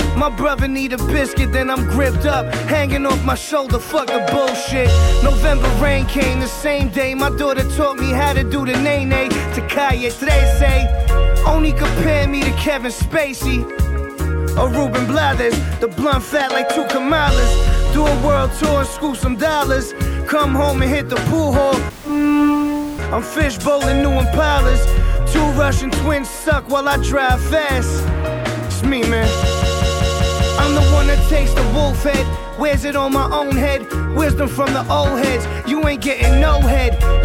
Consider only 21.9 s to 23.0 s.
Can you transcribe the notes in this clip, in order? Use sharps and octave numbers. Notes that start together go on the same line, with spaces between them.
D4